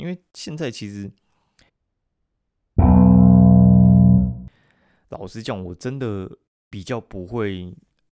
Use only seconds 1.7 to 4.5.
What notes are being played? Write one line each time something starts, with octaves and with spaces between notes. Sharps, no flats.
B1 E2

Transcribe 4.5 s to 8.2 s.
老实讲，我真的比较不会，